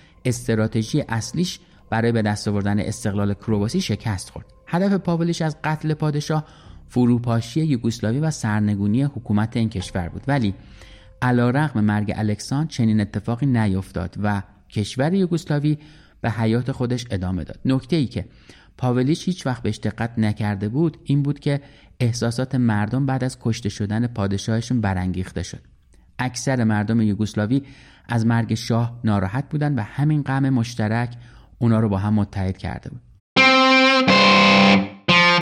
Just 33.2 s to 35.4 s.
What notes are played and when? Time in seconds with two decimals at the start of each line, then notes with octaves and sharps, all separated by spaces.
33.37 C4
34.08 G2 C5
35.09 F3